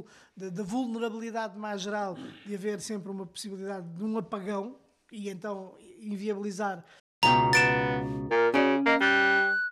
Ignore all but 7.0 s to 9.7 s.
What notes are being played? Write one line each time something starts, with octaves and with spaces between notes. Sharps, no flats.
C#2 B2 G5 A#5
B3 A6 D7 E7
A#2 A#4
C#3 C#4 F#4 D5
A#3 D#5
G3 F#6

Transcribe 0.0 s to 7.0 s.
da, da vulnerabilidade mais geral de haver sempre uma possibilidade de um apagão, e então inviabilizar